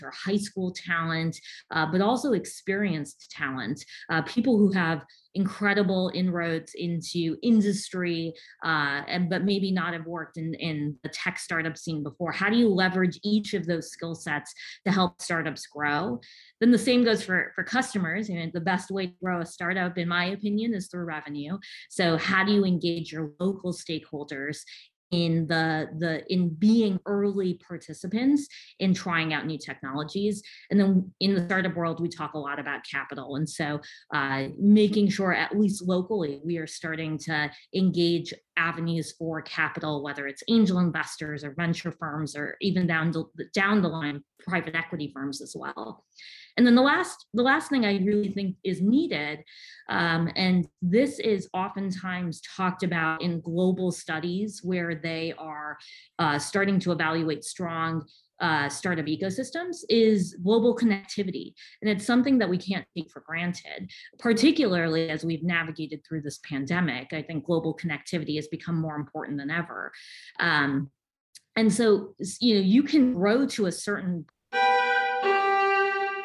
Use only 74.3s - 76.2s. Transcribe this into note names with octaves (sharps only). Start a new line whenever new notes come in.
B4 G5
G4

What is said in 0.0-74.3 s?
or high school talent, uh, but also experienced talent, uh, people who have incredible inroads into industry, uh, and but maybe not have worked in, in the tech startup scene before. How do you leverage each of those skill sets to help startups grow? Then the same goes for, for customers. You know, the best way to grow a startup, in my opinion, is through revenue. So how do you engage your local stakeholders in the the in being early participants in trying out new technologies. And then in the startup world we talk a lot about capital. And so uh, making sure at least locally we are starting to engage avenues for capital whether it's angel investors or venture firms or even down the, down the line private equity firms as well. And then the last the last thing i really think is needed um, and this is oftentimes talked about in global studies where they are uh, starting to evaluate strong uh, startup ecosystems is global connectivity. And it's something that we can't take for granted, particularly as we've navigated through this pandemic. I think global connectivity has become more important than ever. Um, and so you know you can grow to a certain